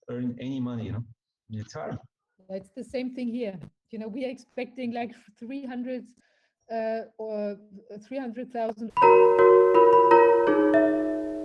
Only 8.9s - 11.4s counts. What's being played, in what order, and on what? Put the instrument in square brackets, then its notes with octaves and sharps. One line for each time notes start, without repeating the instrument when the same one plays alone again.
[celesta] B5
F#4 A#4 C#5 A#5
F#4 A#4 C#5
F4 A#4 C#5 B5
B5
F4 A#4 C#5 A#5
D#4 G#4 C#5
E5